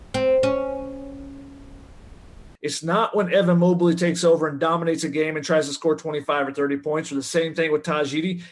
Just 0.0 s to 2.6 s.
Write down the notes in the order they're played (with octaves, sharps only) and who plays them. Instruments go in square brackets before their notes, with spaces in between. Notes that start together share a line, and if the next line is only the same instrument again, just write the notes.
[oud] C4
C#4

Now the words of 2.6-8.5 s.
It's not when Evan Mobley takes over and dominates a game and tries to score 25 or 30 points, or the same thing with Tahj Eaddy.